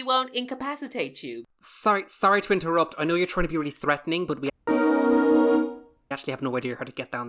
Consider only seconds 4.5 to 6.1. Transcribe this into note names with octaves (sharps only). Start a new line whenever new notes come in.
B3 C#4 D#4 A#4